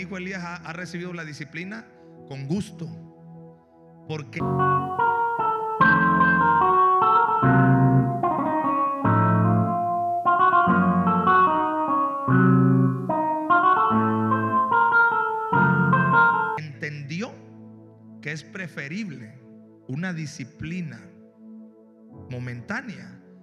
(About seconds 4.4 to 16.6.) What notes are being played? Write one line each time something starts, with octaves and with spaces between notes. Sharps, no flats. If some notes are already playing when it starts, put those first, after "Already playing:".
Already playing: F#2 C#3 F#3 A#3
F#4
A#4
A4
F2 D#3 A3 C#4 C5
C5
A#4
F#4
A4
A#4
A4
C#2 C3 F#3 A#3 F4
F4
D#4
C#4
D#4
C#4
A2 F3 A3 C#4 D#4
F4
F4
F#4
F4
F#2 F3 A#3 C#4
A4
F#4
D#4
C#4
C3 D#3 F#3
D#4
F4
F#4
A4
A2 A3 C#4
C5
A#4
A#4
A4
F#2 C#3 F3 A3 A#4
C5
A#4
A4